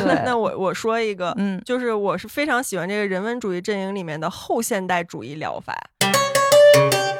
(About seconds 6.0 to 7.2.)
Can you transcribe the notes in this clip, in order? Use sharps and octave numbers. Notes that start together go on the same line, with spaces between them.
G3
C#5
C#5
D5
C#3
G4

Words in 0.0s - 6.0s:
对那我我说一个，嗯就是我是非常喜欢这个人文主义阵营里面的后现代主义疗法。